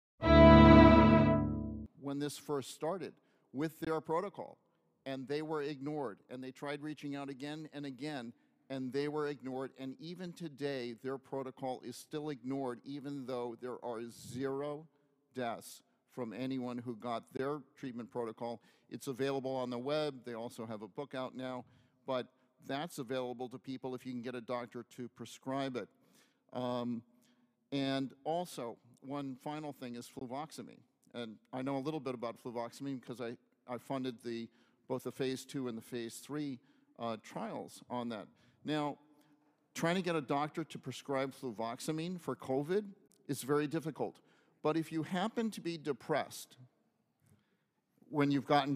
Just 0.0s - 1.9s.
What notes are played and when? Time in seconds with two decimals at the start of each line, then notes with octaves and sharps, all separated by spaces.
0.23 D2 G#2 D3 B3 E4 E5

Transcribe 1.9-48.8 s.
when this first started with their protocol, and they were ignored. And they tried reaching out again and again, and they were ignored. And even today, their protocol is still ignored, even though there are zero deaths from anyone who got their treatment protocol. It's available on the web. They also have a book out now, but that's available to people if you can get a doctor to prescribe it. Um, and also, one final thing is fluvoxamine. And I know a little bit about fluvoxamine because I, I funded the, both the phase two and the phase three uh, trials on that. Now, trying to get a doctor to prescribe fluvoxamine for COVID is very difficult. But if you happen to be depressed, when you've gotten